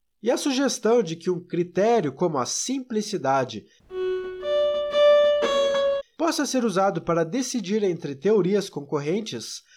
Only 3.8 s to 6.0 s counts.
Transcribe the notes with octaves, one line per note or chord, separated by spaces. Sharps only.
F#4
D5
D5
C#5